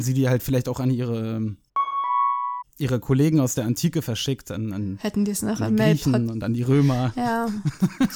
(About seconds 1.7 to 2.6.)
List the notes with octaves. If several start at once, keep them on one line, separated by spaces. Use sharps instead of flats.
C#6
B5